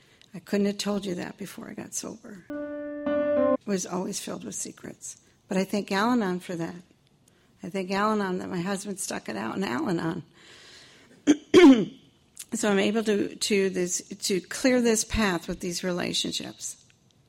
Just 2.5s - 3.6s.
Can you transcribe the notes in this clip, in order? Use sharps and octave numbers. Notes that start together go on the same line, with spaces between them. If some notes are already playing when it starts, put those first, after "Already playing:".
Already playing: D4
D4
C4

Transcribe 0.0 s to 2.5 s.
I couldn't have told you that before I got sober.